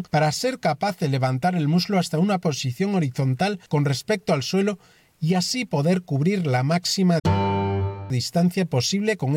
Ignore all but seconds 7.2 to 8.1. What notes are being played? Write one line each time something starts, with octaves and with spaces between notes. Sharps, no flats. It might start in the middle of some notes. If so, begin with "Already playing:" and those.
G2 G3